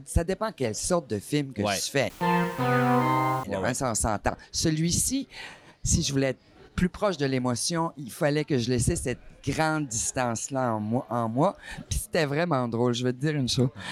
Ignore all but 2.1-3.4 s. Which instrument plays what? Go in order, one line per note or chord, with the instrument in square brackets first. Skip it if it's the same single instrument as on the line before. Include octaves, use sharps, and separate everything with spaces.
[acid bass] F3 [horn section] A#4 C5 A5
[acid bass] C3 [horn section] B3
[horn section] D#4 C6